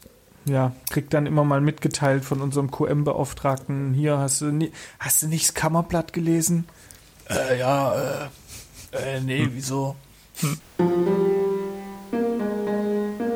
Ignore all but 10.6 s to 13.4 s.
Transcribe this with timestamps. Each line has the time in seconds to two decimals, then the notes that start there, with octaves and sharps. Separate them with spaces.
10.79 F3
11.06 G3
12.13 A#3
12.39 G#3
12.67 G#3
13.20 A#3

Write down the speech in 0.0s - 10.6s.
ja, krieg dann immer mal mitgeteilt von unserem QM-Beauftragten. Hier hast du, nie, hast du nicht das Kammerblatt gelesen? Äh, ja, äh, äh, nee, wieso?